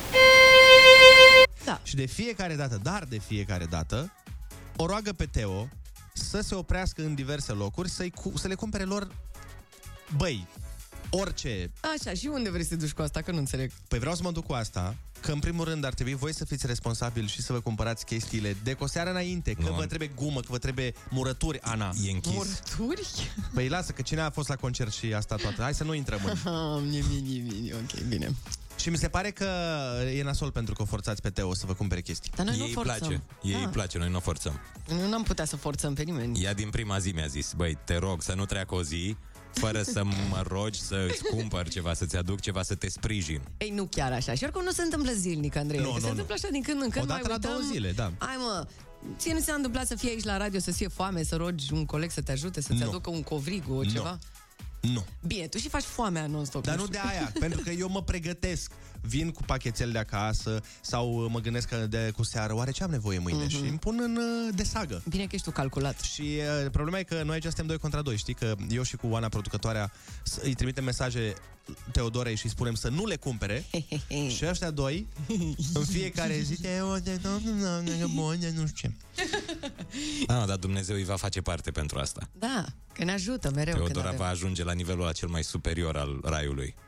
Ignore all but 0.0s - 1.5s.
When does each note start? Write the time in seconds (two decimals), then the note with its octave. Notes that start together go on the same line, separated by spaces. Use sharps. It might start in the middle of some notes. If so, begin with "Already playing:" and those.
0.15 C5